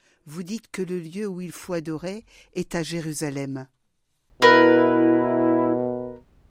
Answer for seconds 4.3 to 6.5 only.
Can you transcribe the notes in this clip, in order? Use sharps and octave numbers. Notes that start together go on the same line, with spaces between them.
B2 E4 A#4 B4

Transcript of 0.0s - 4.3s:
vous dites que le lieu où il faut adorer est à Jérusalem.